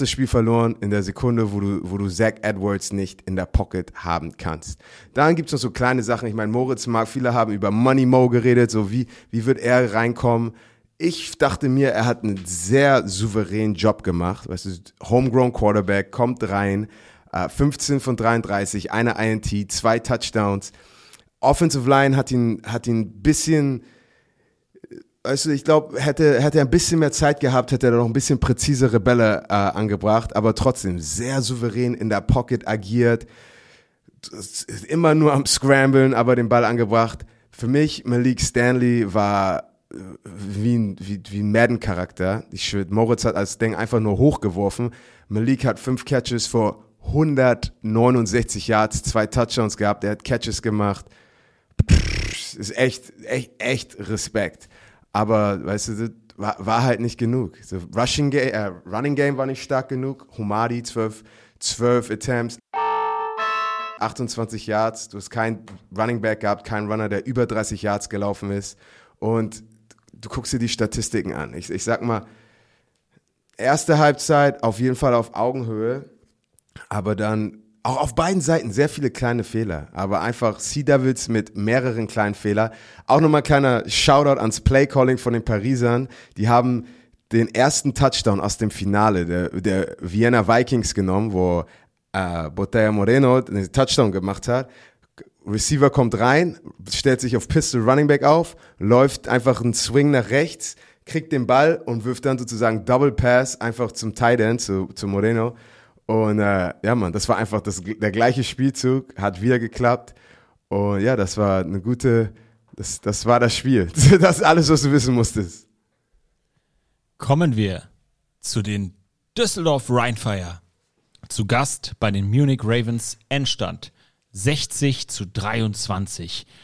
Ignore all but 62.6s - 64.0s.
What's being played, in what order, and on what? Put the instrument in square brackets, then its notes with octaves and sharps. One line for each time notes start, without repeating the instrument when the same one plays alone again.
[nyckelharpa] A4 [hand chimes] G5 A#5 D6
[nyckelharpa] C#5 E5 [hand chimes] C6 E6 A6